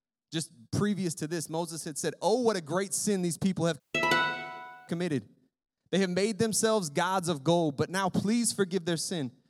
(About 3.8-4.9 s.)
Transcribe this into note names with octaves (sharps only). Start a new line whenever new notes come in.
E5
B5
F#5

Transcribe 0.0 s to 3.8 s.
just previous to this, Moses had said, Oh, what a great sin these people have